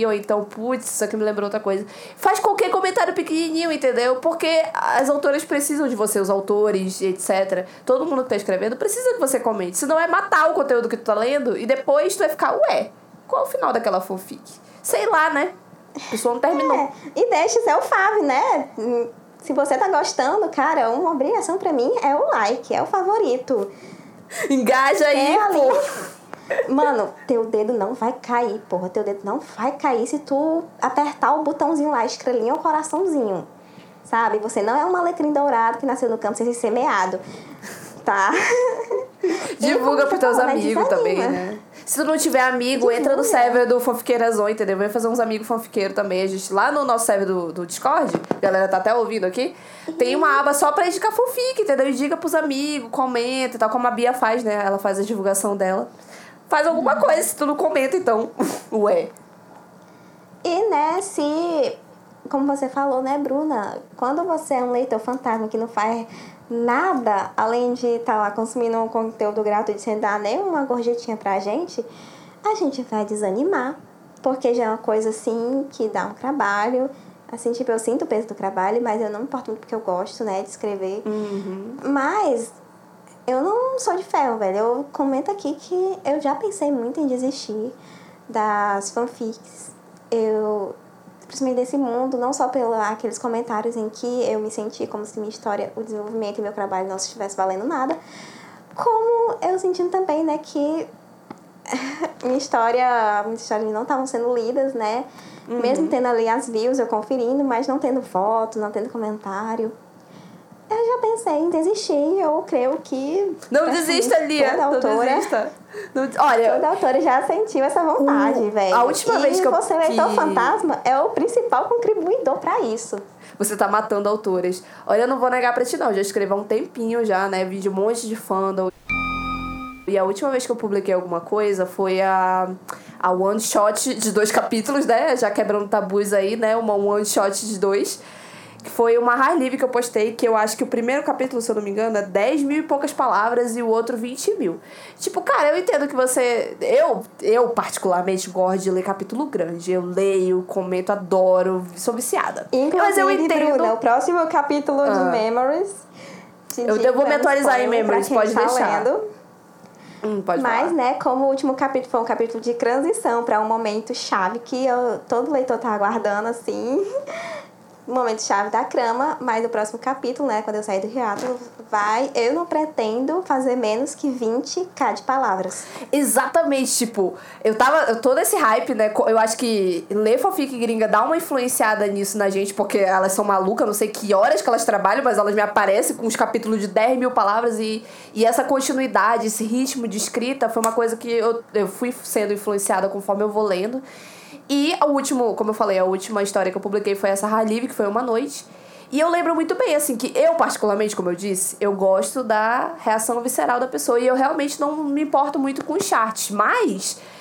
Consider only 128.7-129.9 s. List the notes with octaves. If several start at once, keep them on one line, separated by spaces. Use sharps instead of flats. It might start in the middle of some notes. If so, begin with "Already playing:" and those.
F1 C4 D#6 D7